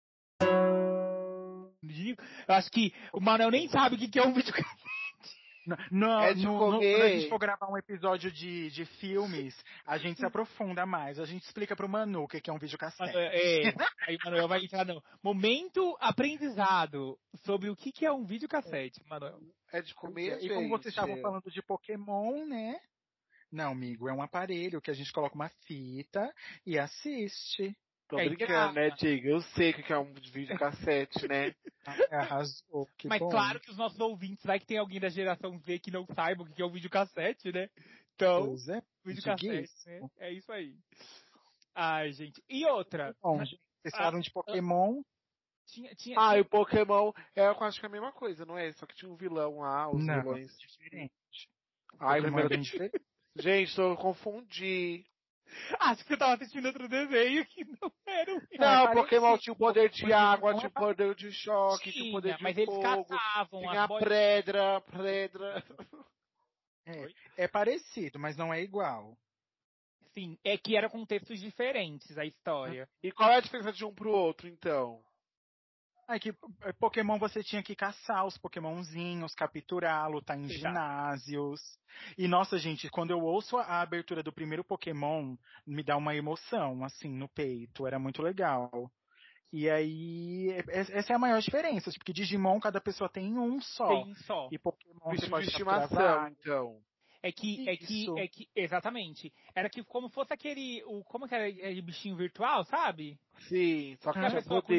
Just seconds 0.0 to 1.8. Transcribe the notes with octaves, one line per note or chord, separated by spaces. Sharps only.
F#3 E4 C#5